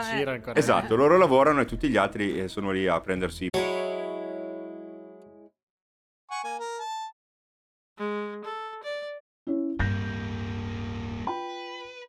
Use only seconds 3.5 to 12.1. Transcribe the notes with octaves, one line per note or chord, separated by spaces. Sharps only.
F#3 G#3 E4 C#5
F#5 G#5 C#6
A#3 G#5
A#4
A5
G#3
A4
D5
C#4 E4
D1 G2 G3 A#3 G6 A#6
F4 B4 G5 B5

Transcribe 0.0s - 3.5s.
Sheeran ancora. Esatto, loro lavorano e tutti gli altri eh, sono lì a prendersi i